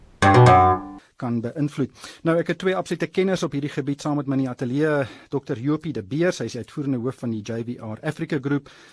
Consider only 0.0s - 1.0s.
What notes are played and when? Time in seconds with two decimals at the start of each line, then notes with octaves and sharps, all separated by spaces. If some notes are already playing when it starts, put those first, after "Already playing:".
0.22 G2
0.34 B2
0.46 F#2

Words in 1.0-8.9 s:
kan beïnvloed. Nou ek het twee absolute kenners op hierdie gebied saam met my in die ateljee, Dr. Jopie de Beers, hy is uitvoerende hoof van die JVR Africa Groep